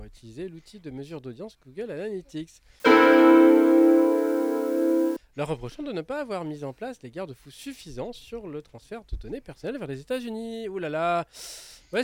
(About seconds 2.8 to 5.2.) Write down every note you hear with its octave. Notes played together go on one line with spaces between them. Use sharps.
C4 D4 E4 A4 A#4 C5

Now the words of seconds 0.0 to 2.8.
utilisé l'outil de mesure d'audience Google Analytics,